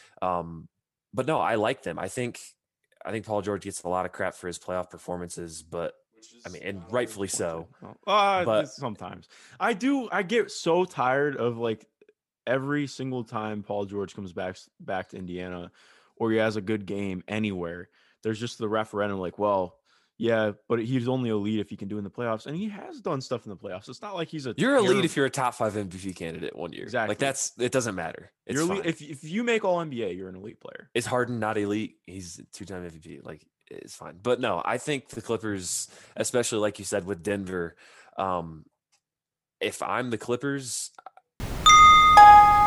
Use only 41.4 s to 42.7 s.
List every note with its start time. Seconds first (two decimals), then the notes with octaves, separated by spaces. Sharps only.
41.66 D#6 C7
42.17 G#5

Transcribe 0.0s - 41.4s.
Um, but no, I like them. I think I think Paul George gets a lot of crap for his playoff performances, but I mean, and rightfully so. Uh, But- sometimes I do. I get so tired of like every single time Paul George comes back back to Indiana, or he has a good game anywhere. There's just the referendum, like, well, yeah, but he's only elite if he can do in the playoffs, and he has done stuff in the playoffs. It's not like he's a You're elite if you're a top five MVP candidate one year. Exactly. Like that's it doesn't matter. It's you're elite. fine. If if you make All NBA, you're an elite player. is Harden not elite? He's two time MVP. Like it's fine. But no, I think the Clippers, especially like you said with Denver, um, if I'm the Clippers,